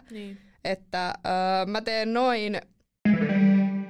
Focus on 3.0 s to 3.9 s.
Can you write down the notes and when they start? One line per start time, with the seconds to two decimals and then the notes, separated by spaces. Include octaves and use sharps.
3.05 G#3
3.13 E3
3.21 D3
3.29 G3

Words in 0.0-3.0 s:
Niin. Että öö, mä teen noin